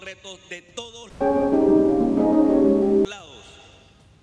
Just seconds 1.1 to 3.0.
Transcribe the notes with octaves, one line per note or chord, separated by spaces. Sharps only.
C#4 G#4 C#5 G5
C4
D#4 G4
G3
C#4 F4
A#3
D#4 G#4 C5 D#5
C#4
G4 C#5
G#3
D#4 G4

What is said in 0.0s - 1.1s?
retos de todos